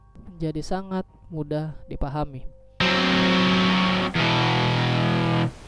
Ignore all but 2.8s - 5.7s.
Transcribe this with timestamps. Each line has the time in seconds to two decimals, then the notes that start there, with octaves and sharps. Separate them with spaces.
2.81 F#3 C4
4.16 E2 B2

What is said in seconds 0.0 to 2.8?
menjadi sangat mudah dipahami.